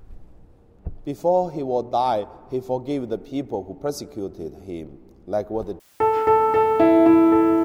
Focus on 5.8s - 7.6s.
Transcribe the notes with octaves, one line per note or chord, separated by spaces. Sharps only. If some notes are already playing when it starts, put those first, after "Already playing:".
A4
A4
A4
E4
E4
A4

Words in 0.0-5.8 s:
before he will die, he forgave the people who persecuted him, like what